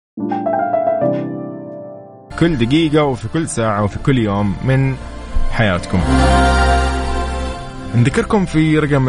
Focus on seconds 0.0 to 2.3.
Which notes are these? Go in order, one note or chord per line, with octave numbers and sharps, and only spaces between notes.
A2 G3 D4 F4
G5
E5
G5
F5
E5
E5
C3 E3 G3 D4 D5